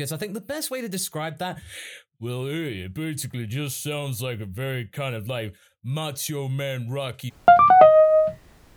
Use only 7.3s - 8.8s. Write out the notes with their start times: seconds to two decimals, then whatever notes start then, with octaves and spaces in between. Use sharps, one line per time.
7.48 F5
7.59 D6
7.70 F#5
7.81 D#5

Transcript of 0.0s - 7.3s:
Because I think the best way to describe that well, eh, it basically just sounds like a very kind of like macho man Rocky